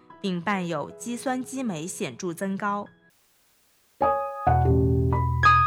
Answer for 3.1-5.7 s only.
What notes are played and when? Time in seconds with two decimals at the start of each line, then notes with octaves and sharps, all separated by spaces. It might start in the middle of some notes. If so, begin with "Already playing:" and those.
4.01 C#5 G#5 D#6
4.47 E2 B2 F#5
4.65 A1 G4
5.12 B5
5.43 D#6 G#6